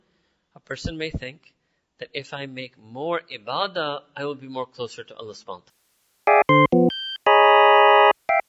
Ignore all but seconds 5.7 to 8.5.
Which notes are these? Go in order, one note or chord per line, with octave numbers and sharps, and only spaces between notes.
G#4 D5 E5 F5 G5 G#5
D3 C5 C6
F3 B3
G6
G#4 C#5 D#5 G#5 A#5 B5
E5 F5 G5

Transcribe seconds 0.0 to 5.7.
a person may think that if I make more ibadah, I will be more closer to Allah subhanahu wa